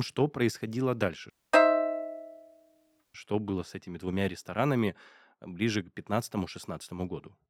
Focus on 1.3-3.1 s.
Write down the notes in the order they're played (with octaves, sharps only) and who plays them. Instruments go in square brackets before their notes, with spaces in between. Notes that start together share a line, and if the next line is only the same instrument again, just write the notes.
[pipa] D#4 C5 E5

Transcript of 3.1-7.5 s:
Что было с этими двумя ресторанами ближе к 15-16 году?